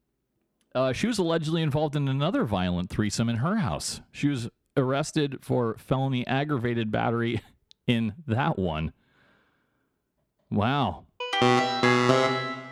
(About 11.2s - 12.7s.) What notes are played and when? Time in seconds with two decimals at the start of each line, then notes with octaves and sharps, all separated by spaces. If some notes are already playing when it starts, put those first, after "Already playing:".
Already playing: B4
11.33 G4
11.41 B2
11.58 E5
11.83 B2 G#4
12.09 C3 E5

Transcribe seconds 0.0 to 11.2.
Uh, she was allegedly involved in another violent threesome in her house. She was arrested for felony aggravated battery in that one. Wow.